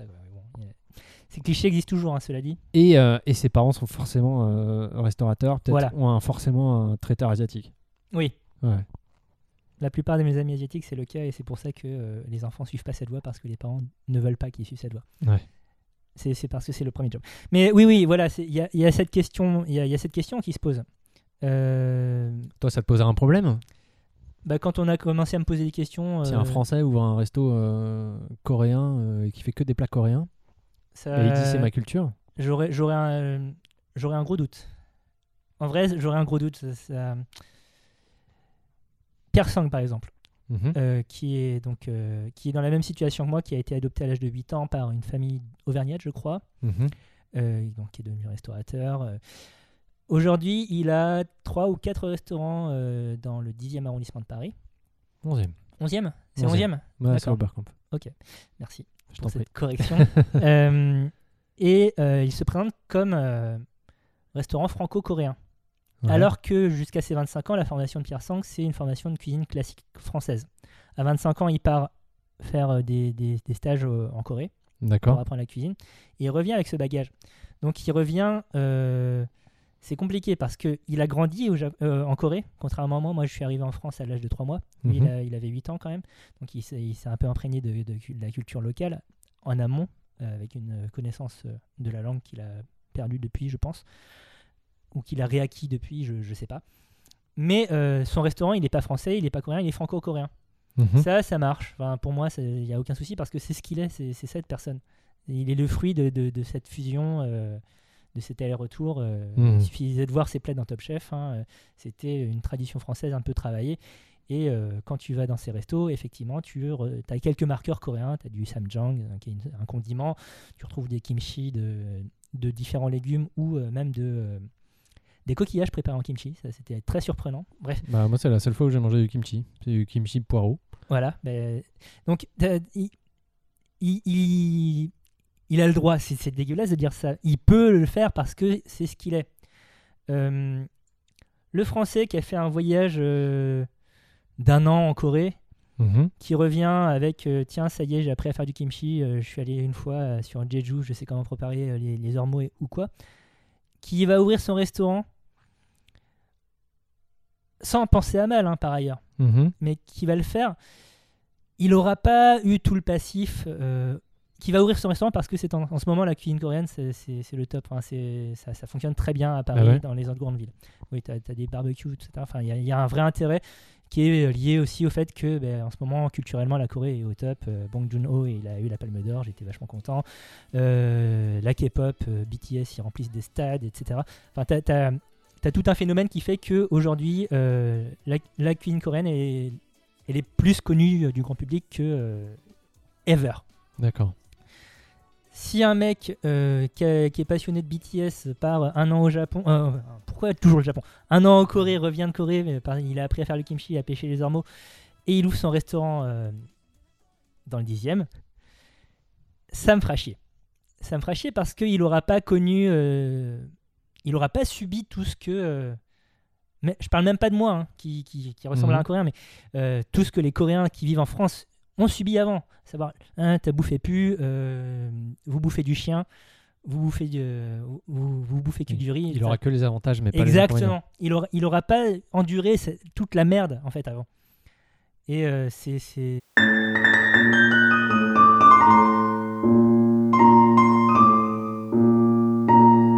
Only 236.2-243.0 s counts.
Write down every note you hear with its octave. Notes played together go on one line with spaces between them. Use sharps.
A2 A6
A#6
A6
A#6
A#2 A6
G6
F#6
D#6
A2 D#6
D6
D6
C6
A#5
A2 C6
A#2
C6
A#2 A#5
C6
D#6
A2 D6
A#2
A#2 A#5